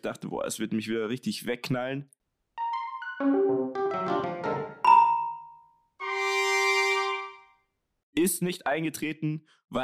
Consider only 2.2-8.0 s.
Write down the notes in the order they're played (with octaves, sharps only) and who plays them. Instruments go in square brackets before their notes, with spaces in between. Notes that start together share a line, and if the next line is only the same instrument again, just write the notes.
[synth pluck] A#5
C6
F#6
C#4
G4
C3
[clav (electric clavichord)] G4
F#3 E5
D4 F4 G4
F3
D3 G#3 A4 A#4
[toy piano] A#5 B5
[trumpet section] G4 A#5 C6 D6